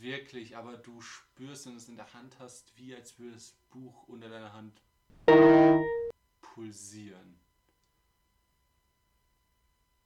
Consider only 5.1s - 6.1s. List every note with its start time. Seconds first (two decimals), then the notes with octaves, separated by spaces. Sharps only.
5.28 D#3 E4 A#4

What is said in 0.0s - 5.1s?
wirklich, aber du spürst, wenn du es in der Hand hast, wie als würde das Buch unter deiner Hand